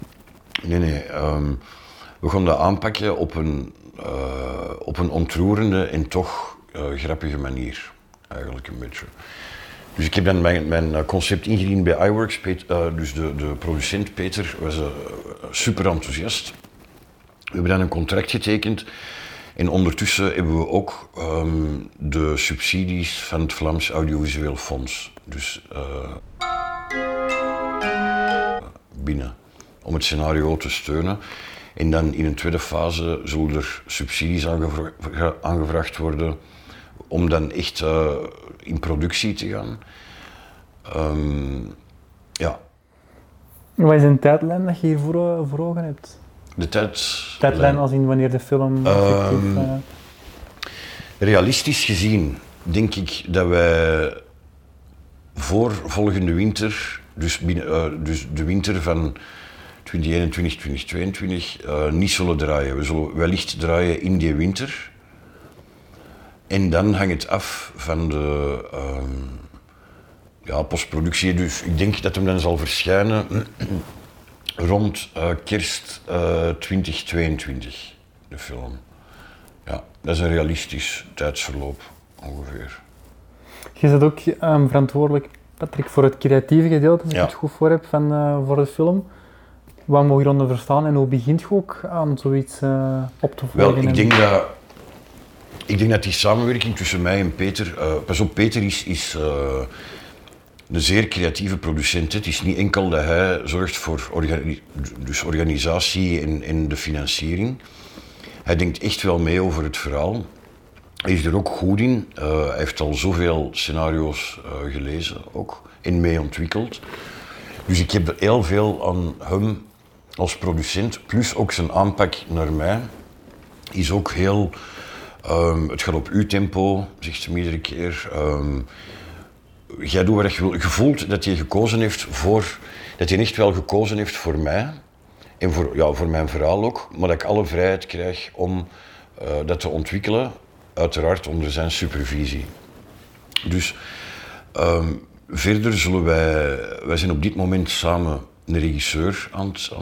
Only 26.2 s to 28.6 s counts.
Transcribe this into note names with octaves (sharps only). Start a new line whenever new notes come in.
F4 F#5 D#6 E6
C4 F4 G#4 B6
E4 D#6 C7 E7
G#3 D#5 F#5 G#6 D7 F7
A#4 G#5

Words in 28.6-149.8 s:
binnen. Om het scenario te steunen. En dan in een tweede fase zullen er subsidies aangevra aangevraagd worden om dan echt uh, in productie te gaan. Um, ja. Wat is een tijdlijn dat je hier voor, voor ogen hebt? De tijd... Tijdlijn als in wanneer de film effectief... Uh... Realistisch gezien denk ik dat wij voor volgende winter, dus, binnen, uh, dus de winter van 2021, 2022, uh, niet zullen draaien. We zullen wellicht draaien in die winter. En dan hangt het af van de... Um, ja, postproductie. Dus ik denk dat hem dan zal verschijnen rond uh, kerst uh, 2022, de film. Dat is een realistisch tijdsverloop ongeveer. Je bent ook um, verantwoordelijk, Patrick, voor het creatieve gedeelte, als Ja. ik het goed voor heb, van, uh, voor de film. Wat moet je eronder verstaan en hoe begint je ook aan zoiets uh, op te volgen? Wel, ik denk dat, ik denk dat die samenwerking tussen mij en Peter... Uh, pas op, Peter is, is een zeer creatieve producent. Het is niet enkel dat hij zorgt voor organi dus organisatie en, en, de financiering. Hij denkt echt wel mee over het verhaal. Hij is er ook goed in. Uh, hij heeft al zoveel scenario's uh, gelezen ook en mee ontwikkeld. Dus ik heb er heel veel aan hem als producent, plus ook zijn aanpak naar mij, is ook heel. Um, het gaat op uw tempo, zegt hij iedere keer. Um, jij doet wat je wil. Je voelt dat hij gekozen heeft voor, dat hij echt wel gekozen heeft voor mij. En voor, ja, voor mijn verhaal ook. Maar dat ik alle vrijheid krijg om uh, dat te ontwikkelen. Uiteraard onder zijn supervisie. Dus um, verder zullen wij, wij zijn op dit moment samen een regisseur aan het, aan